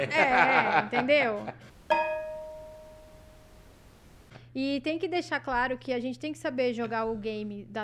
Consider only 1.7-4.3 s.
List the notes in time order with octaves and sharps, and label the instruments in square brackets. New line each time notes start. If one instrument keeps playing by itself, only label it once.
[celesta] D#5 A#5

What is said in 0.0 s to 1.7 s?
É, entendeu?